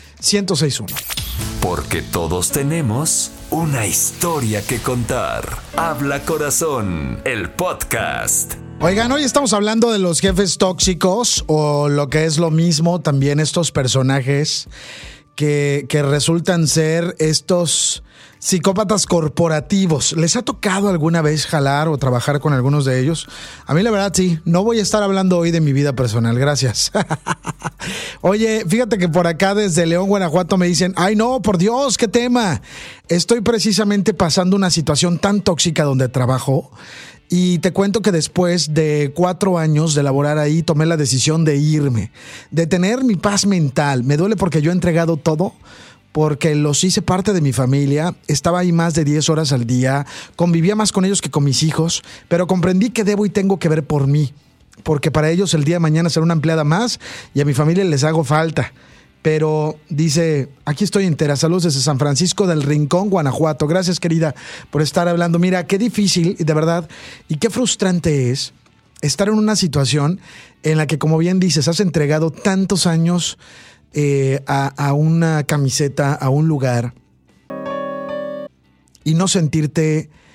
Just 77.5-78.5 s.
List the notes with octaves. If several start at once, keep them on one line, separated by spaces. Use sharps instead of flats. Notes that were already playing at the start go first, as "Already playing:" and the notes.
Already playing: D#3 G3 C4 C#5 D#5
C#5
D5
D5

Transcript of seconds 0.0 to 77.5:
1061. Porque todos tenemos una historia que contar. Habla Corazón, el podcast. Oigan, hoy estamos hablando de los jefes tóxicos o lo que es lo mismo, también estos personajes que, resultan ser estos psicópatas corporativos. ¿Les ha tocado alguna vez jalar o trabajar con algunos de ellos? A mí la verdad sí, no voy a estar hablando hoy de mi vida personal, gracias. Oye, fíjate que por acá desde León, Guanajuato me dicen, ay no, por Dios, qué tema. Estoy precisamente pasando una situación tan tóxica donde trabajo. Y te cuento que después de cuatro años de laborar ahí, tomé la decisión de irme, de tener mi paz mental. Me duele porque yo he entregado todo, porque los hice parte de mi familia, estaba ahí más de 10 horas al día, convivía más con ellos que con mis hijos, pero comprendí que debo y tengo que ver por mí, porque para ellos el día de mañana será una empleada más y a mi familia les hago falta. Pero dice, aquí estoy entera, saludos desde San Francisco del Rincón, Guanajuato. Gracias querida por estar hablando. Mira, qué difícil, de verdad, y qué frustrante es estar en una situación en la que, como bien dices, has entregado tantos años eh, a, a, una camiseta, a un lugar,